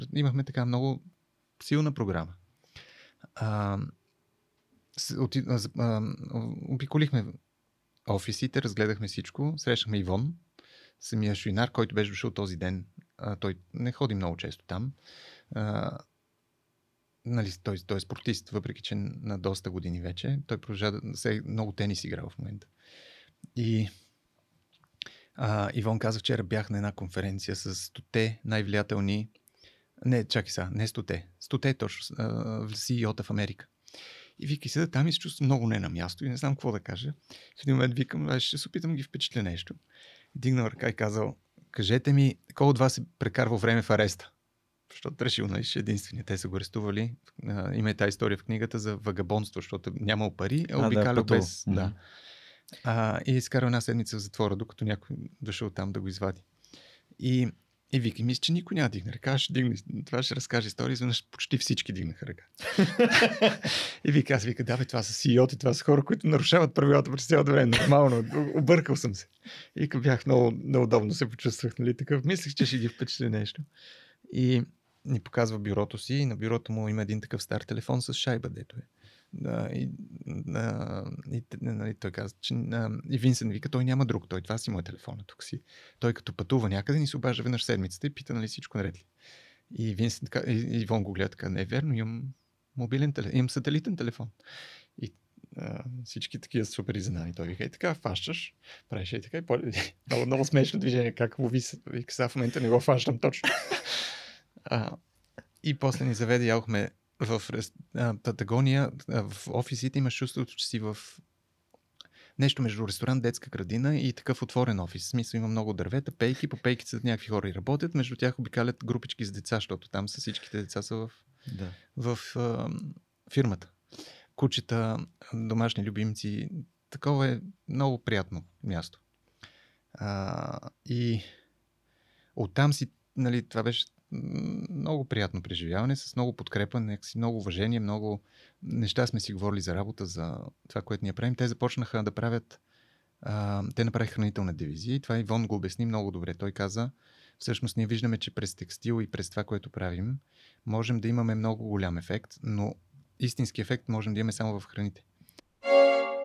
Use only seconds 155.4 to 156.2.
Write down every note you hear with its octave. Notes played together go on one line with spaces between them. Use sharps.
A#3 C#4 G4 C#5 F5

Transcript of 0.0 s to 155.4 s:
имахме така много силна програма. А, от, а, а, обиколихме офисите, разгледахме всичко, срещахме Ивон, самия Шуинар, който беше дошъл този ден. А, той не ходи много често там. А, нали, той, той е спортист, въпреки че на доста години вече. Той продължава да се много тенис играл в момента. И а, Ивон каза, вчера бях на една конференция с стоте най-влиятелни не, чакай сега, не стоте. Стоте точно, CEO-та в Америка. И вика, седа там и се чувства много не на място и не знам какво да кажа. В един момент викам, ще се опитам ги впечатля нещо. Дигнал ръка и казал, кажете ми, кой от вас е прекарвал време в ареста? Защото решил, нали, ще единствения. Те са го арестували. Има и тази история в книгата за вагабонство, защото нямал пари, а обикалял да, без... Mm-hmm. Да. А, и е изкарал една седмица в затвора, докато някой дошъл там да го извади. И и вика, мисля, че никой няма да дигне ръка, ще дигне. Това ще разкаже история, изведнъж почти всички дигнаха ръка. и вика, аз вика, да, бе, това са CEO-ти, това са хора, които нарушават правилата през цялото време. Нормално, объркал съм се. И бях много неудобно се почувствах, нали, такъв. Мислех, че ще ги впечатли нещо. И ни показва бюрото си и на бюрото му има един такъв стар телефон с шайба, дето е. И, а, и нали, той каза, че а, и Винсент вика, той няма друг, той това си му е телефона тук си. Той като пътува някъде ни се обажда веднъж седмицата и пита, нали всичко наред ли. И Винсент, и, и Ивон го гледа така, не е верно, имам мобилен телефон, имам сателитен телефон. И а, всички такива супер изненани. Той вика, и така, фащаш, правиш и така, и по... много, много смешно движение, как му вика, сега в момента не го фащам точно. А, и после ни заведе, ядохме в а, Патагония, а, в офисите имаш чувството, че си в нещо между ресторант, детска градина и такъв отворен офис. В смисъл има много дървета, пейки, по пейки са някакви хора и работят, между тях обикалят групички с деца, защото там са всичките деца са в, да. в а, фирмата. Кучета, домашни любимци, такова е много приятно място. А, и оттам си, нали, това беше много приятно преживяване, с много подкрепа, много уважение, много неща сме си говорили за работа, за това, което ние правим. Те започнаха да правят, а, те направиха хранителна дивизия и това Ивон го обясни много добре. Той каза, всъщност ние виждаме, че през текстил и през това, което правим, можем да имаме много голям ефект, но истински ефект можем да имаме само в храните.